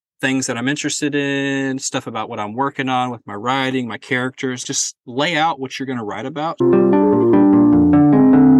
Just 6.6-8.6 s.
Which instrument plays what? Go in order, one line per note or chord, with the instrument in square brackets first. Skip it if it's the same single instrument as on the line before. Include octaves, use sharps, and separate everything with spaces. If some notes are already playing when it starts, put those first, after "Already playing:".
Already playing: [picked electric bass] C3 [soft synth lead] F4
[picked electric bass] G3
[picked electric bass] D4 [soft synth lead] G4
[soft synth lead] G#4
[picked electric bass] A#2 [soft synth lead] G4
[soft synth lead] F4
[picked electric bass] G3 [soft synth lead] D4
[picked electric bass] A#2
F2
D3
[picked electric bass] G#3 [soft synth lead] C4
[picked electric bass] D3